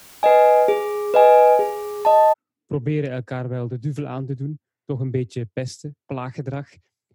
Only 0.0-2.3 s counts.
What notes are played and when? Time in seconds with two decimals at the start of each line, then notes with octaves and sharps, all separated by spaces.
0.23 B4 D#5 G#5
0.68 G#4
1.14 B4 D#5 G#5
1.59 G#4
2.05 D#5 A5